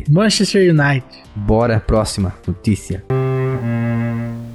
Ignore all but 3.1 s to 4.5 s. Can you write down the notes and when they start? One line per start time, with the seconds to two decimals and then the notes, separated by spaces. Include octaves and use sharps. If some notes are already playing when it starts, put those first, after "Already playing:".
Already playing: C3
3.59 A#2